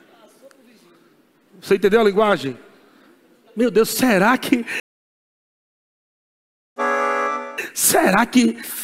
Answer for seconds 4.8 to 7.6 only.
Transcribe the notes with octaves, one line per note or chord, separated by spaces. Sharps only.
B3 D4 G#4 C#5 E5 D6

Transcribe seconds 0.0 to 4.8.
Você entendeu a linguagem? Meu Deus, será que,